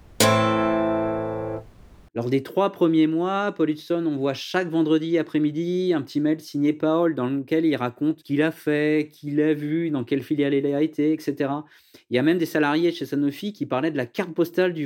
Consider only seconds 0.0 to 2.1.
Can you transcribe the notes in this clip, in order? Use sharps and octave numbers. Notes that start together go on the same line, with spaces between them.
A2 E3 C4 A4